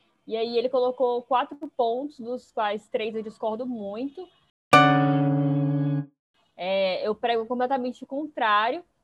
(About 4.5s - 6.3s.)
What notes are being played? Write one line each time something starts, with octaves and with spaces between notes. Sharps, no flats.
D3 C#4 D5 F#5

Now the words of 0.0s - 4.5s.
E aí ele colocou quatro pontos, dos quais três eu discordo muito.